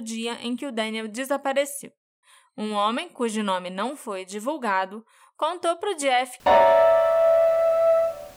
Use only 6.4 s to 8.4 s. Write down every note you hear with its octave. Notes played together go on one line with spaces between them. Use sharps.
C#5 D5 E5 F#5 A#5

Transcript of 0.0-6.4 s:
dia em que o Daniel desapareceu. Um homem, cujo nome não foi divulgado, contou para o Jeff